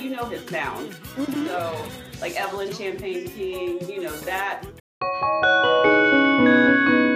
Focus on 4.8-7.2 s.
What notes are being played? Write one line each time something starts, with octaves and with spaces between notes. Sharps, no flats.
C#5 F#5 C#6
D#5 G#5 C#6
C#5 F#5 F#6
B4 D#5 F#7
D#4 G#4 C#7
C#7
C#4
C#7
B3 D#4
G#6
C#4 G#6
B3 D#4 C#6